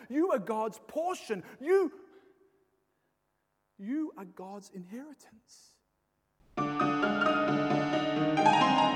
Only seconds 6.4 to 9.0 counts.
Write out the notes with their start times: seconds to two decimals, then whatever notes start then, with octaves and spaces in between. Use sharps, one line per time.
6.57 D3 D6
6.80 D3 D#6
7.02 G#3 F6
7.21 F6
7.26 D#4 D#6
7.48 D3
7.70 D3
7.93 D#4
8.16 D#3
8.37 G#3 G5
8.46 G#5
8.53 A#5
8.61 C4 C6
8.78 A#5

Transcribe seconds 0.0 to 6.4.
You are God's portion. You, you are God's inheritance.